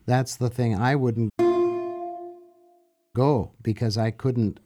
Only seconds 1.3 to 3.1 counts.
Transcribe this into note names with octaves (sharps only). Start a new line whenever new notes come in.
F4